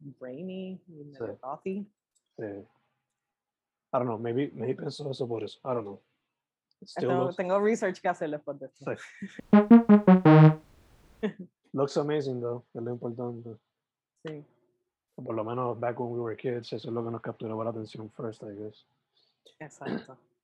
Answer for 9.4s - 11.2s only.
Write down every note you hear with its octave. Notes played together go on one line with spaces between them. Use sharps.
G#3
A#3
G#3
F#3
D#3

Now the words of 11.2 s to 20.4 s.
looks amazing though, es lo importante. Sí. Por lo menos back when we were kids, eso es lo que nos capturaba la atención first, I guess. Exacto.